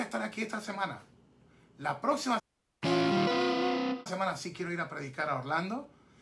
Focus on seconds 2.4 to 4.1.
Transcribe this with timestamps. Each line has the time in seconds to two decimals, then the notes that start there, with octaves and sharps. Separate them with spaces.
2.84 E3 C#4 E4 F4
3.11 D#3 G3
3.27 C4 B4